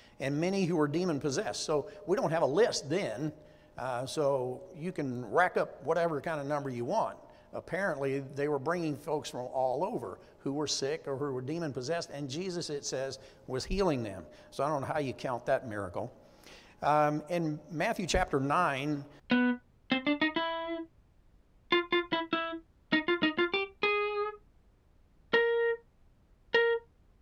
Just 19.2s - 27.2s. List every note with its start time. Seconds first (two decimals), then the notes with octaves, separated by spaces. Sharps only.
19.31 B3
19.92 C4
20.07 D4
20.21 D#4
20.36 E4
21.72 F4
21.92 F4
22.13 E4
22.33 E4
22.93 D#4
23.08 F4
23.23 D#4
23.38 F4
23.54 G4
23.83 G#4
25.34 A#4
26.54 A#4